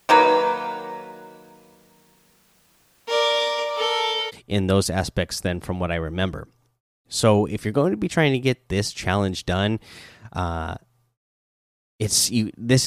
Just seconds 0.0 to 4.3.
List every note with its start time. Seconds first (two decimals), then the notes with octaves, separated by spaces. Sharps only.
0.09 D#3 F#3 A#3 B4
3.08 A#4 D5
3.77 A4 A#4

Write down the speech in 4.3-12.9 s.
in those aspects than from what i remember so if you're going to be trying to get this challenge done, uh, it's you. This